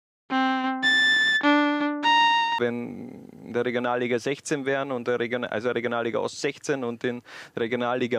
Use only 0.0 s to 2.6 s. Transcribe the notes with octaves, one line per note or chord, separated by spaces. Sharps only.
C4
A6
D4
A#5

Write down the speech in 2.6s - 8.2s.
wenn in der Regionalliga 16 wären und der Region, also Regionalliga Ost 16 und in Regionalliga